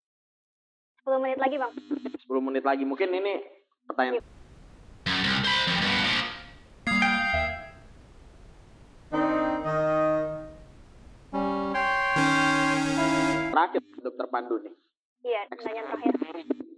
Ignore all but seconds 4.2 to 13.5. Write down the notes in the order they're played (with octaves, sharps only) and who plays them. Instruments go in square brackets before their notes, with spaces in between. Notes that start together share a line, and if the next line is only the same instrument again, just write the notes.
[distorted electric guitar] F#2
C2
C5 B5
F2 D#3
G2 B2
A#2 F3
[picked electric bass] G3 A#3 [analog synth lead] F5 [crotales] D#6 G#6 C7
[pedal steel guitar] G5
[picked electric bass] D#2 [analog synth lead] E5
[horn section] D#3 C4 D4 D#4
D#3 D#5
[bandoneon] G3 C#4
C#5 G5 C6
[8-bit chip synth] D#3 C#4
[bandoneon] E4 F5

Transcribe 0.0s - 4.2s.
10 menit lagi bang. 10 menit lagi mungkin ini pertanyaan iya.